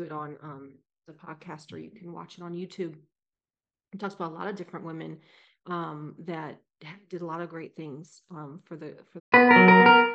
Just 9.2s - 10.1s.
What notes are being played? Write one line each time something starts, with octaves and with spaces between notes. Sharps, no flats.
B3 B4
A#4
F#3
A#4
B3
A#4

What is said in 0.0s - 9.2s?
it on um the podcast or you can watch it on YouTube. It talks about a lot of different women um that did a lot of great things um for the for